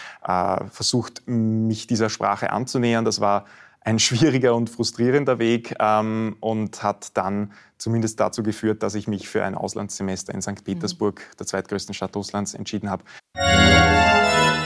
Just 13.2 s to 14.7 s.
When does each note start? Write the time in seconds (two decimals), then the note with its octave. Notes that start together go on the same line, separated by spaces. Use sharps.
13.37 E2 G2 C#5 F5 F#5 A#6
13.85 G#3 F5 A5
14.20 D#2 B4 E5 E6 A6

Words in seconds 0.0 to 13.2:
äh, versucht, mich dieser Sprache anzunähern. Das war ein schwieriger und frustrierender Weg ähm, und hat dann zumindest dazu geführt, dass ich mich für ein Auslandssemester in St. Petersburg, mhm. der zweitgrößten Stadt Russlands, entschieden habe.